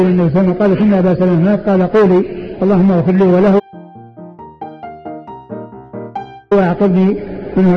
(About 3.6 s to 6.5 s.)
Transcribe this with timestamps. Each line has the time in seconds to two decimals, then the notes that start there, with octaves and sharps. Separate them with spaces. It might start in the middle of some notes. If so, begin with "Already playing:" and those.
Already playing: G5
3.73 F3 D#4
3.95 A#2
4.17 F3 D#4
4.38 D#2 A#5
4.61 D#3 A#3 D#4 G5
4.83 D#2 F5
5.05 D#3 A#3 D#4 F5
5.27 C2 A#5
5.49 A#2 G3 A#3 D#4
5.72 C2
5.93 A#2 G3 A#3 D#4
6.15 C2 G5